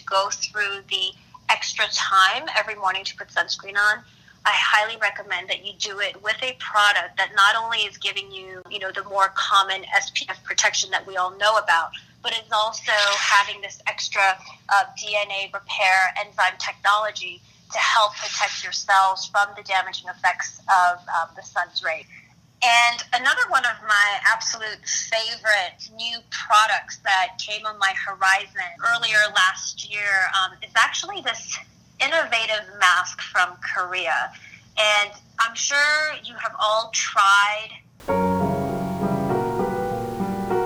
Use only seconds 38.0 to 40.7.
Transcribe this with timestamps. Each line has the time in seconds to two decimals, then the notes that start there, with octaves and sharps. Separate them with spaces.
38.08 F#2 A#4 C#5
38.39 C#3 E3 G3
38.68 F#2
38.99 C#3 E3 G3
39.29 A#2 F#4 A#4
39.59 G3 G4 B4
39.91 A#2
40.20 G3
40.50 F#4 A#4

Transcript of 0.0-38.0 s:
go through the extra time every morning to put sunscreen on, I highly recommend that you do it with a product that not only is giving you, you know, the more common SPF protection that we all know about, but is also having this extra uh, DNA repair enzyme technology to help protect your cells from the damaging effects of um, the sun's rays. And another one of my absolute favorite new products that came on my horizon earlier last year um, is actually this innovative mask from Korea. And I'm sure you have all tried